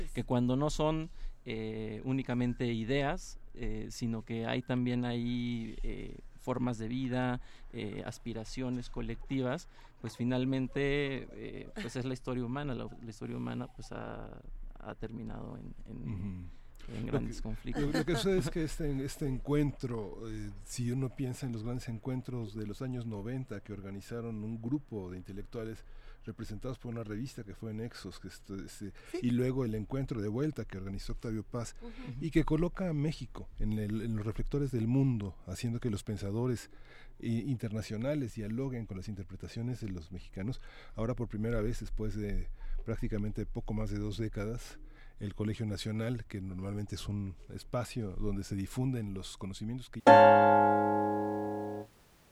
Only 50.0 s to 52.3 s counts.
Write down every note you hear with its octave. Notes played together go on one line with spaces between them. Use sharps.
G#2 C#4 F5 A5